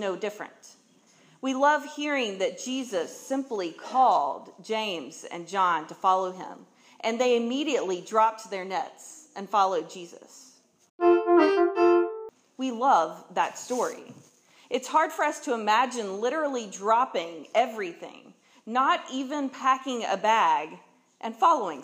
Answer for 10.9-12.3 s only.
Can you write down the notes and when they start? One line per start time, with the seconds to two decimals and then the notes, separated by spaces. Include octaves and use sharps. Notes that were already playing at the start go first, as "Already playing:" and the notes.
11.01 F4 A4
11.27 F4
11.38 D#4 G4
11.57 F4
11.75 F4 A4